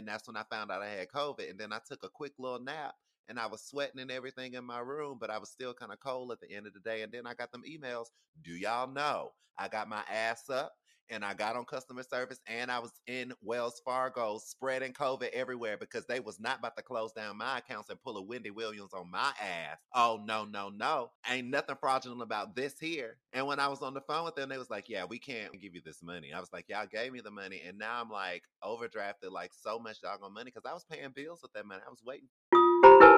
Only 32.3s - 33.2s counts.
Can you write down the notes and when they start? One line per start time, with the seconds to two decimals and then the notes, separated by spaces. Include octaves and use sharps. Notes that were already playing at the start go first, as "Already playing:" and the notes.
32.52 F4 D#6
32.83 G4 C5 A#5 B5
33.00 E4 A#4 B4 G#5 A5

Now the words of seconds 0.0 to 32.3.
that's when i found out i had covid and then i took a quick little nap and I was sweating and everything in my room, but I was still kind of cold at the end of the day. And then I got them emails. Do y'all know I got my ass up and I got on customer service and I was in Wells Fargo spreading COVID everywhere because they was not about to close down my accounts and pull a Wendy Williams on my ass. Oh no, no, no. Ain't nothing fraudulent about this here. And when I was on the phone with them, they was like, Yeah, we can't give you this money. I was like, Y'all gave me the money. And now I'm like overdrafted like so much doggone money because I was paying bills with that money. I was waiting